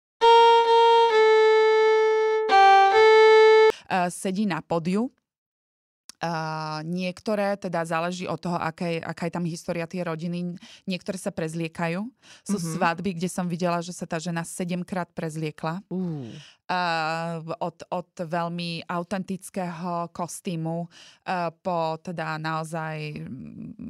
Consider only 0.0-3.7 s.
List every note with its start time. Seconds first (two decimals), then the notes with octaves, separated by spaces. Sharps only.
0.21 A#4
0.66 A#4
1.12 A4
2.48 G4
2.93 A4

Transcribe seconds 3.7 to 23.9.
Uh, sedí na podiu Uh, niektoré, teda záleží od toho, aká je, aká je tam história tej rodiny, niektoré sa prezliekajú. Sú mm-hmm. svadby, kde som videla, že sa tá žena sedemkrát prezliekla. Uh. Od, od veľmi autentického kostýmu uh, po teda naozaj